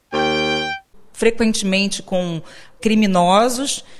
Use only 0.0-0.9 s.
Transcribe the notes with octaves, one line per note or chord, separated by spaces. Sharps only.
D#2 G5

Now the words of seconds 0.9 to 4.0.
frequentemente com criminosos.